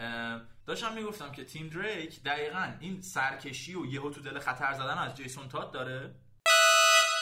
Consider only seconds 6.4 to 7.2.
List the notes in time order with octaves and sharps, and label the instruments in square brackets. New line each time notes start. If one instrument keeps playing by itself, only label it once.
[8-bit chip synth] E5 D#6 F#6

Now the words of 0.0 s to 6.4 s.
داشتم می‌گفتم که تیم دریک دقیقا این سرکشی و یهو تو دل خطر زدن از جیسون تاد داره